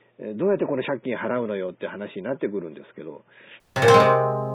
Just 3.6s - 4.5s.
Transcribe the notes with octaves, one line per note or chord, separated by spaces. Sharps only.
C3
A#2
C4
G#3
C3